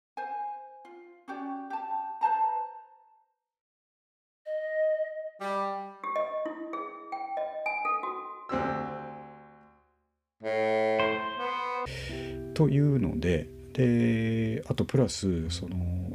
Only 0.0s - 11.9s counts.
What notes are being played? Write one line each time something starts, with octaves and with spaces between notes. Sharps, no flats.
C5 G#5
F4
C#4 F#4 G4 D5
G4 A5
B4 C5 A5 A#5
D#5
G3
G4
D#5
E4
G#4
G5
D#5
G#5
A4
F#4
D2 C4 G4 E6
A2
C5
B3